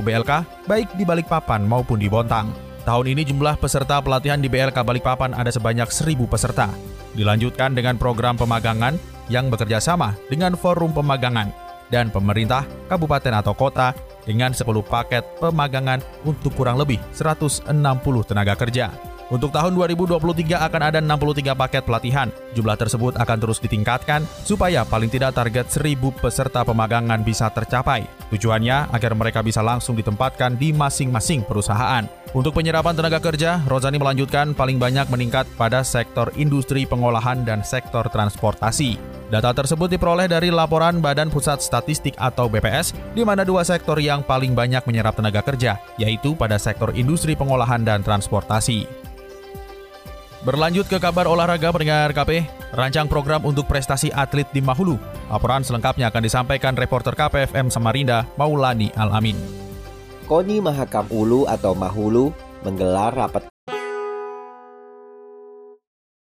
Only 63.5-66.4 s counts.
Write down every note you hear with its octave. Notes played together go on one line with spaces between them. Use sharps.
B3 G#4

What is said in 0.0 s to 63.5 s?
BLK, baik di Balikpapan maupun di Bontang. Tahun ini jumlah peserta pelatihan di BLK Balikpapan ada sebanyak 1.000 peserta. Dilanjutkan dengan program pemagangan yang bekerja sama dengan forum pemagangan dan pemerintah, kabupaten atau kota dengan 10 paket pemagangan untuk kurang lebih 160 tenaga kerja. Untuk tahun 2023 akan ada 63 paket pelatihan. Jumlah tersebut akan terus ditingkatkan supaya paling tidak target 1000 peserta pemagangan bisa tercapai. Tujuannya agar mereka bisa langsung ditempatkan di masing-masing perusahaan. Untuk penyerapan tenaga kerja, Rozani melanjutkan paling banyak meningkat pada sektor industri pengolahan dan sektor transportasi. Data tersebut diperoleh dari laporan Badan Pusat Statistik atau BPS, di mana dua sektor yang paling banyak menyerap tenaga kerja, yaitu pada sektor industri pengolahan dan transportasi. Berlanjut ke kabar olahraga pendengar KP, rancang program untuk prestasi atlet di Mahulu. Laporan selengkapnya akan disampaikan reporter KPFM Samarinda, Maulani Alamin. KONI Mahakam Ulu atau Mahulu menggelar rapat